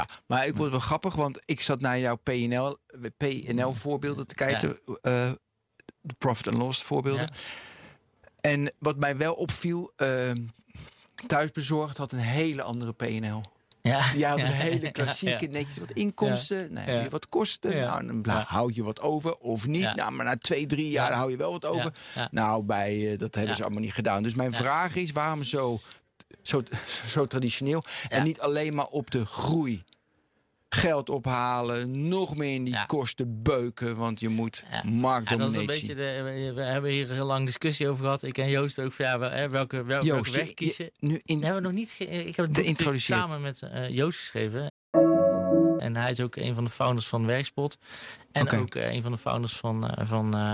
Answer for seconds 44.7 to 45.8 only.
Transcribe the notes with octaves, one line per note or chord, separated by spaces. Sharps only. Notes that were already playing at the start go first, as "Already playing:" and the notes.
E3 C#5 E5
F#2
F#2
E3